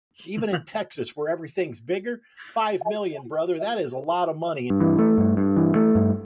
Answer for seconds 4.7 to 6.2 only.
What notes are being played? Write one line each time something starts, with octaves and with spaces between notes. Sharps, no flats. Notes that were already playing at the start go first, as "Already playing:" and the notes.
Already playing: G2
E3
A3
G2
G2
E3
A3
G2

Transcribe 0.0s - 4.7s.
Even in Texas, where everything's bigger, five million, brother, that is a lot of money.